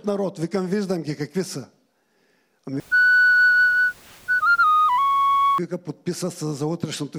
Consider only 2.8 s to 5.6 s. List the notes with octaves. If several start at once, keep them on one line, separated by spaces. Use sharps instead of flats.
F#6
F#6
D#6
F6
F6
D#6
B5
C#6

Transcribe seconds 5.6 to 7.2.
вика, подписа се за утрешното